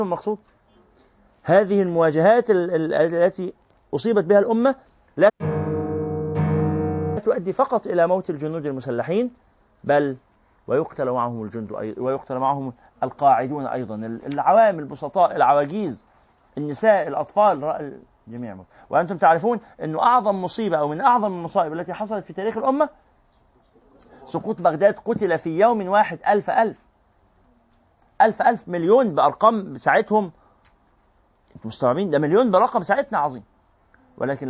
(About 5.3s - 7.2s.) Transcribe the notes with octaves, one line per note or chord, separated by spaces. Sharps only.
G1 F#2 D#3 G#3
G1 F#2 D#3 G#3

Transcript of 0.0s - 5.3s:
المقصود؟ هذه المواجهات التي أصيبت بها الأمة لا